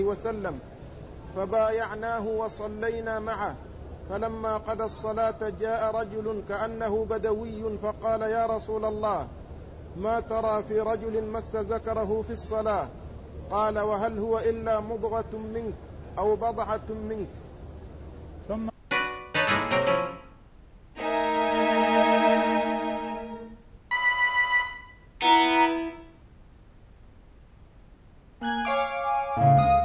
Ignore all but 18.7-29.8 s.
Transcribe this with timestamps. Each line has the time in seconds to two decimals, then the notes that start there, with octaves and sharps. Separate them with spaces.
18.91 F#4 B4 D5
19.34 D#4 B4 C#5 A5
19.47 G#3 A#3 E4 G#4 A4
19.71 C3 F#3 C4 A#4
19.87 F3 C#4 E4
20.98 A3 D#4 A#4 E5 G#5
23.91 B5
25.22 B3 E4 A#5
28.41 A#3 G#5 F#6 G#6
28.65 C#5 F5 D6
29.03 G#5
29.37 A2 C#3 F5
29.56 D2 G#3 D#6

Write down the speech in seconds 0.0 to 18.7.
وسلم فبايعناه وصلينا معه. فلما قضى الصلاة جاء رجل كأنه بدوي فقال يا رسول الله ما ترى في رجل مس ذكره في الصلاة. قال وهل هو إلا مضغة منك أو بضعة منك. ثم